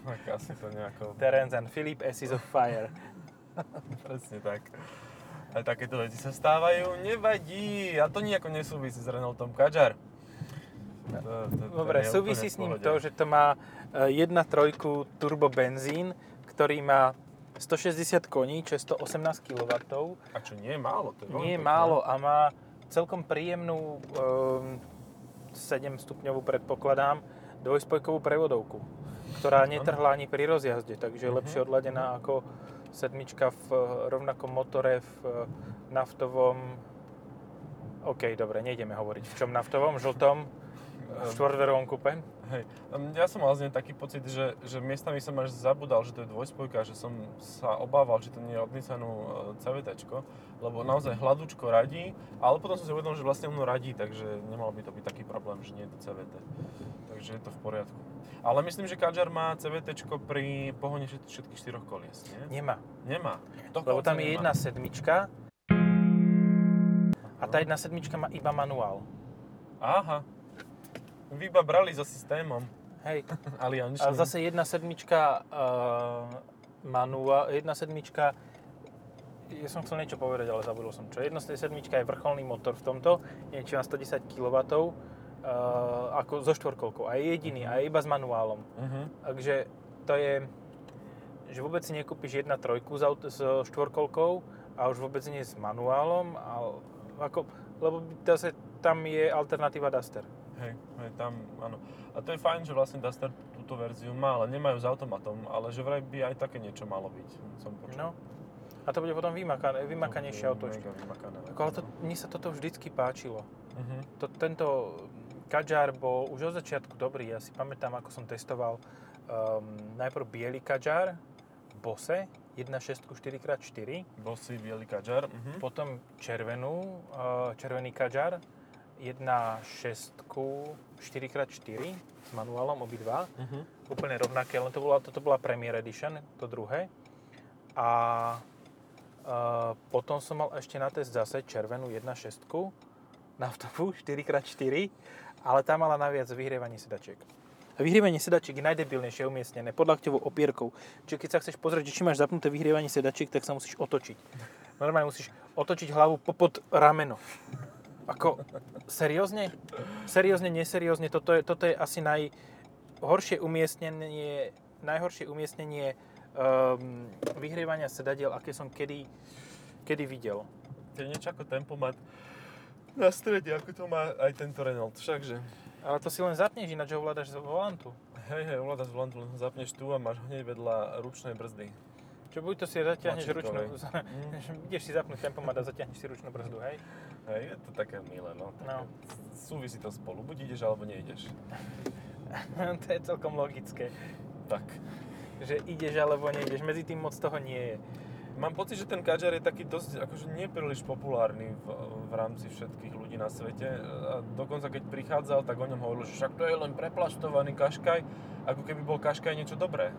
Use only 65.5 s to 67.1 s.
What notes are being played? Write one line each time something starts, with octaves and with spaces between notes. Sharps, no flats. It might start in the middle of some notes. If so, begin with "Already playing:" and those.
F3 G#3